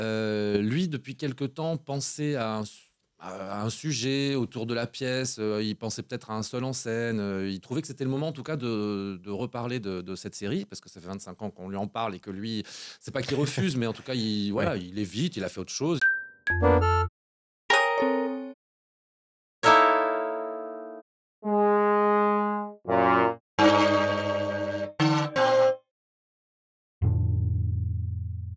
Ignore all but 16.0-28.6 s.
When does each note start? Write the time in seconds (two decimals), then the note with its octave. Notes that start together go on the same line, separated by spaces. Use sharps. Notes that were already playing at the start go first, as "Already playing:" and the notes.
16.02 G6
16.47 F2 G#6
16.62 A#3 B3 D4
16.81 A4 F6
17.70 A#4 C#5 G5 G#5 D#6
17.98 C4 A4 C#5
19.63 A#3 D#4 E4 A4 A#4 C#5
21.46 G#3
22.88 F#2 A#2
23.59 G2 D#4
25.00 D3
25.36 A#2 C4
27.02 F2 A2 D3